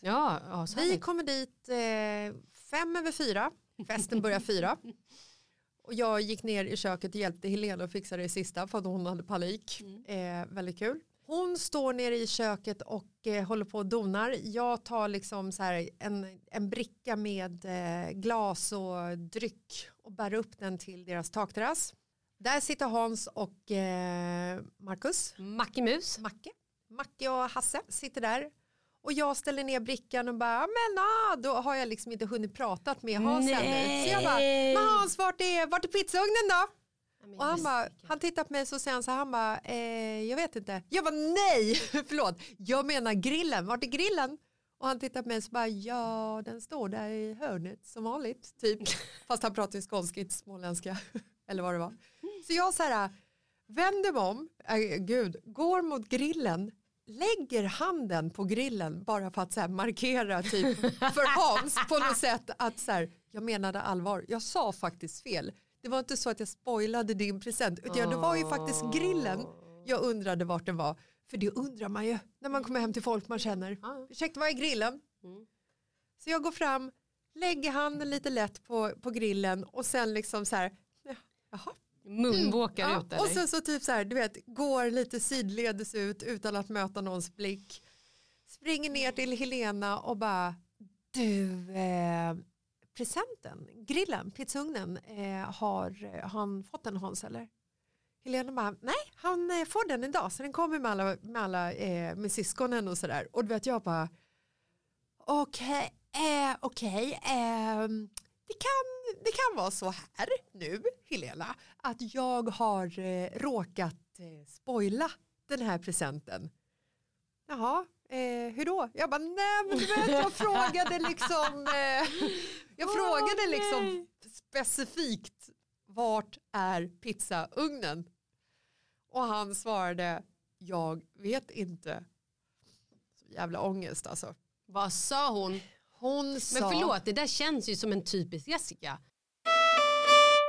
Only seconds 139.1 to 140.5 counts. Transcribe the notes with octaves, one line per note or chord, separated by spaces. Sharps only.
E5
D5
D5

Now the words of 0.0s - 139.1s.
Ja, ja Vi kommer dit eh, fem över fyra. Festen börjar fyra. Och jag gick ner i köket och hjälpte Helena att fixa det sista för att hon hade panik. Eh, väldigt kul. Hon står nere i köket och eh, håller på och donar. Jag tar liksom så här en, en bricka med eh, glas och dryck och bär upp den till deras takterrass. Där sitter Hans och eh, Marcus. Mackemus. Macke. Macke och Hasse sitter där. Och jag ställer ner brickan och bara, men ah, då har jag liksom inte hunnit pratat med Hans ännu. Så jag bara, men Hans vart är, vart är pizzaugnen då? Och han, bara, han tittar på mig så säger han så här, han bara, eh, jag vet inte. Jag bara nej, förlåt, jag menar grillen, vart är grillen? Och han tittar på mig så bara, ja den står där i hörnet som vanligt, typ. Fast han pratar ju skånska, inte småländska, eller vad det var. Så jag så här, vänder mig om, äh, gud, går mot grillen, lägger handen på grillen bara för att så här, markera typ för Hans på något sätt att så här, jag menade allvar, jag sa faktiskt fel. Det var inte så att jag spoilade din present utan det var ju faktiskt grillen jag undrade vart den var. För det undrar man ju när man kommer hem till folk man känner. Ursäkta, vad är grillen? Så jag går fram, lägger handen lite lätt på, på grillen och sen liksom så här, ja, jaha. Munvåkar Ja, ut eller? och sen så typ så här, du vet, går lite sidledes ut utan att möta någons blick. Springer ner till Helena och bara, du, eh, presenten, grillen, pizzaugnen, eh, har, har han fått den Hans eller? Helena bara, nej han eh, får den idag så den kommer med alla, med, alla eh, med syskonen och sådär. Och du vet jag bara, okej, eh, okej, ehm, det, kan, det kan vara så här nu Helena att jag har eh, råkat eh, spoila den här presenten. Jaha, eh, hur då? Jag bara, nej men du vet jag frågade liksom, eh, jag frågade liksom specifikt vart är pizzaugnen? Och han svarade, jag vet inte. Så jävla ångest alltså. Vad sa hon? Hon sa, Men förlåt, det där känns ju som en typisk Jessica.